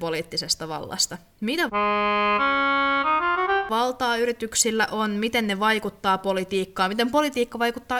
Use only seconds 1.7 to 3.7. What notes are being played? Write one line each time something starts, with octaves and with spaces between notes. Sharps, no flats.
G#3
C#4
D#4
F4
F#4
G4